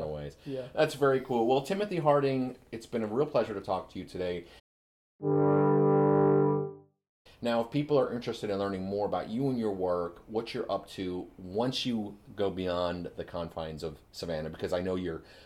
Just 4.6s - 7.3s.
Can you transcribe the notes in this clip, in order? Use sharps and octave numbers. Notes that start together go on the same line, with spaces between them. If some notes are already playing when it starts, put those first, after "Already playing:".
G2 D3 G3 G4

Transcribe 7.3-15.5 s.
Now, if people are interested in learning more about you and your work, what you're up to once you go beyond the confines of Savannah, because I know you're